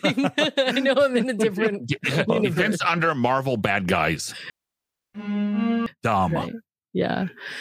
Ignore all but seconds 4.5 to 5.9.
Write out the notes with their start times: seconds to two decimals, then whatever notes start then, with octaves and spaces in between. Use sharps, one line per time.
5.16 G#3
5.56 A#3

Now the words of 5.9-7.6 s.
Dumb. Right. Yeah,